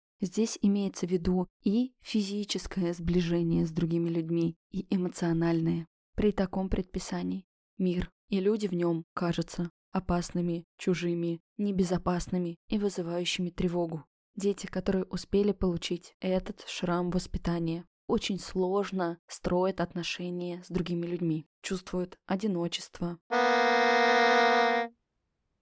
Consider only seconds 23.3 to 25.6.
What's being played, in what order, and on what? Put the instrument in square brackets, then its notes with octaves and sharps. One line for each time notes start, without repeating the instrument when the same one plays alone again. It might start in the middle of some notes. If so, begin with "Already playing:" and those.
[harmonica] A#3 B3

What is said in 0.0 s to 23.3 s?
Здесь имеется в виду и физическое сближение с другими людьми, и эмоциональное. При таком предписании мир и люди в нем кажутся опасными, чужими, небезопасными и вызывающими тревогу. Дети, которые успели получить этот шрам воспитания, очень сложно строят отношения с другими людьми, чувствуют одиночество,